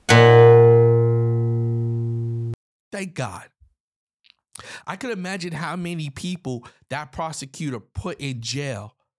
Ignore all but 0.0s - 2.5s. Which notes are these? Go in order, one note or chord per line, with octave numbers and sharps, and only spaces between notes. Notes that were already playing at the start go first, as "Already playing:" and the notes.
A#2 F#5